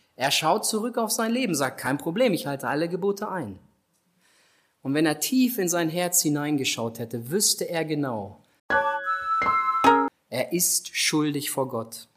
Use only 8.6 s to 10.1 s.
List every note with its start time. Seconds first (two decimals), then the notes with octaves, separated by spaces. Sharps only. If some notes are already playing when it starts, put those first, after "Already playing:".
8.70 C#5 A5 D6 F#6 G#6
9.05 E6
9.42 C6 C7
9.84 C#4 G#4 A#4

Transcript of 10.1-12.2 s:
er ist schuldig vor Gott.